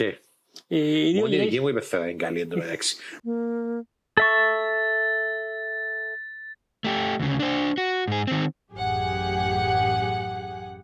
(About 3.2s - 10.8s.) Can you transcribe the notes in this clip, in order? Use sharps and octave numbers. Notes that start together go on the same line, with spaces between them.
A#3
A4 E5 C#6 A6
A3 G4
D2 C#3
D4 C5
F#4
G#2 G#4
D#3 C4
A1 F#2 G4 G#4 F#5